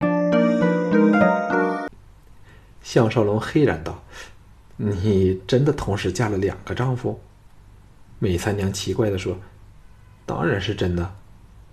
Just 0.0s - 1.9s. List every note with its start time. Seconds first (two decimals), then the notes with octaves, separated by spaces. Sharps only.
0.01 F3 D4
0.32 A#3 D#4 A#4 D5
0.61 F3 B4
0.91 G#3 D#4 A#4
1.13 F5
1.21 F#3 D#5
1.50 D4 F#4 A#4